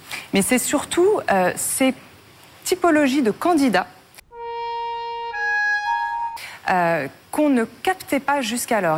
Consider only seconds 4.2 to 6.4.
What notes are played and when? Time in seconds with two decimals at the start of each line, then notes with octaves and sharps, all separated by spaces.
4.33 A#4
5.33 G#5
5.86 A#5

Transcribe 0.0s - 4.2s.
Mais c'est surtout euh, ces typologies de candidats